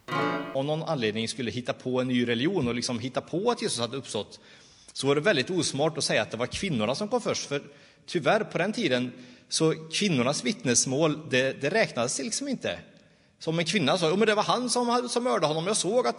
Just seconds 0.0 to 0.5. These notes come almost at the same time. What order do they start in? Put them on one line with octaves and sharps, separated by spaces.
B2 F3 C#4 A3 D4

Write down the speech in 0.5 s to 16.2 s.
av någon anledning skulle hitta på en ny religion och liksom hitta på att Jesus hade uppstått, så var det väldigt osmart att säga att det var kvinnorna som kom först. För tyvärr, på den tiden, så kvinnornas vittnesmål, det, det räknades liksom inte. Som en kvinna sa, men det var han som, som mördade honom, jag såg att